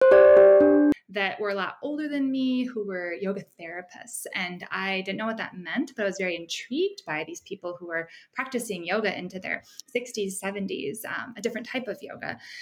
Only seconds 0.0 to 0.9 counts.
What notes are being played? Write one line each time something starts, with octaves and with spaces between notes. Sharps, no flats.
C5
G4 D5
G4
D4